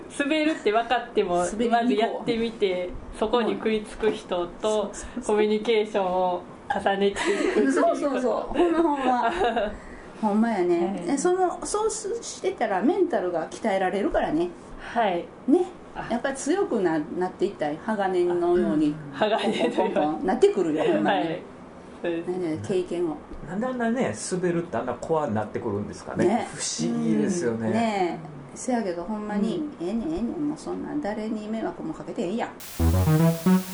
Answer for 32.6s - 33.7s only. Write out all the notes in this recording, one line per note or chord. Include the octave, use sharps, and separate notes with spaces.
E2
F#2
D#3
E3
F#3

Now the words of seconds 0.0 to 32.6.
滑るって分かってもまずやってみてそこに食いつく人とコミュニケーションを重ねていくっていう。そうそうそう。ほんまほんま。ほんまやね、はい。えそのそうしてたらメンタルが鍛えられるからね。はい。ね。あやっぱり強くななっていったり鋼のように。鋼ポンポンポンポン。なってくるよほんまに、はい。ねね経験を。なんであんなね滑るってあんなコアになってくるんですかね。ね。不思議ですよね,、ねえせやけどほんまに、ええねんええねんもうそんなん誰に迷惑もかけてええやん。